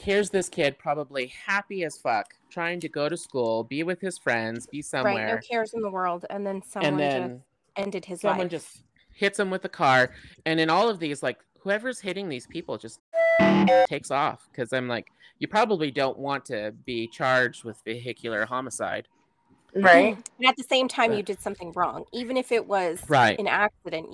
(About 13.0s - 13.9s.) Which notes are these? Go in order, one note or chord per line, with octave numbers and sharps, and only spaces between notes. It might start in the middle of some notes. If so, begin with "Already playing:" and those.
E5
G3 D#4 F4
C5 F#5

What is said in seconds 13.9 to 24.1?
takes off because i'm like you probably don't want to be charged with vehicular homicide right. Mm-hmm. And at the same time, you did something wrong. Even if it was Right. an accident,